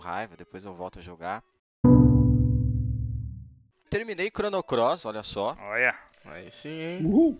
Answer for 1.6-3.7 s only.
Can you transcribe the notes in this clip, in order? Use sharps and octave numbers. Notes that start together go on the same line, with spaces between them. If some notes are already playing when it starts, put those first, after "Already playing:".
D1 C2 B3 D4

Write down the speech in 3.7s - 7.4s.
Terminei Chrono Cross, olha só, Olha. Aí sim, hein? Uhul.